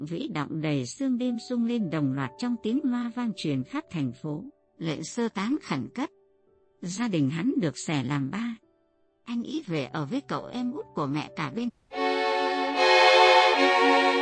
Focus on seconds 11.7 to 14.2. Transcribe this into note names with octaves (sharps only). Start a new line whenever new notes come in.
C#4 F#4 A4
F#4 A4 C5 D#5 G#5
C#4 F#4 A#4